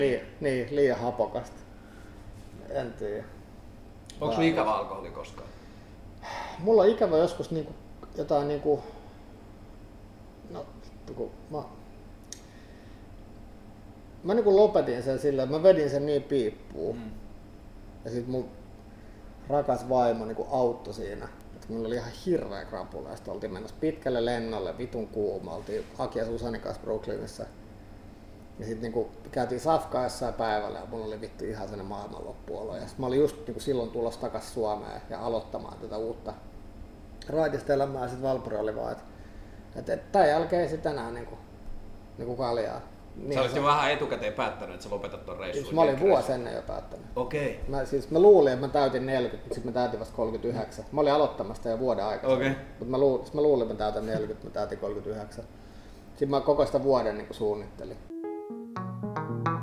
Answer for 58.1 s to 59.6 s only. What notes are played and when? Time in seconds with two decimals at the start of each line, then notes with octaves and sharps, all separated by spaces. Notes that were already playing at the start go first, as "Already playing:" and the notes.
Already playing: E4
58.24 G#4
58.50 A#3
58.76 A#2 F#3
59.03 G#3
59.16 D#3
59.29 A#2
59.46 E3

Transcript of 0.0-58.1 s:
Liian, niin, liian hapokasta. En tiedä. Onko sun ikävä alkoholi koskaan? Mulla on ikävä joskus niinku, jotain niinku, no vittu kun mä mä niin lopetin sen sillä, että mä vedin sen niin piippuun. Mm. Ja sit mun rakas vaimo niin auttoi siinä. Että mulla oli ihan hirveä krapula. Sitten oltiin menossa pitkälle lennolle, vitun kuuma. Oltiin Aki ja Susani kanssa Brooklynissa. Ja sitten niin käytiin safkaa jossain päivällä ja mulla oli vittu ihan sellainen maailmanloppuolo. Ja mä olin just niin silloin tulossa takas Suomeen ja aloittamaan tätä uutta raitista elämää. Ja sitten Valpuri oli vaan, että, että, tämän jälkeen ei sitten enää niin kuin, niin kuin kaljaa. Niin, sä olisit jo vähän etukäteen päättänyt, että sä lopetat ton reissun. Siis mä olin vuosi ennen jo päättänyt. Okei. Okay. Mä, siis mä luulin, että mä täytin 40, mutta sitten mä täytin vasta 39. Mä olin aloittamassa jo vuoden aikaisemmin. Okei. Okay. Mutta mä, luulin, siis mä luulin, että mä täytän 40, mä täytin 39. Sitten mä koko sitä vuoden niin suunnittelin.